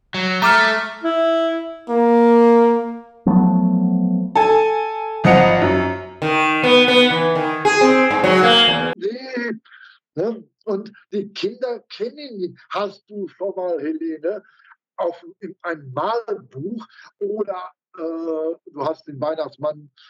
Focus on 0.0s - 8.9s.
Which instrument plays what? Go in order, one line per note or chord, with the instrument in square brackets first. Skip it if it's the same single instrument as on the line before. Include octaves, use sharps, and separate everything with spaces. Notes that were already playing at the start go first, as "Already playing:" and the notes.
[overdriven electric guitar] F#3
[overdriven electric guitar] A3 [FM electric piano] A#5 D6 F6
[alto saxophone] E4
[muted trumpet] A#3
[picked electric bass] F3 F#3 A3 B3
[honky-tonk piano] A4 G#5
G#1 F3 D#5 F#5 C#7 F7
F#2
[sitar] D#3
B3
B3
E3
D#3
G#4
C4
G#2
F#3
A#3
E2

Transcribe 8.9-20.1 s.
Nee. Ne? Und die Kinder kennen ihn. Hast du schon mal, Helene, auf in einem Malbuch oder äh, du hast den Weihnachtsmann,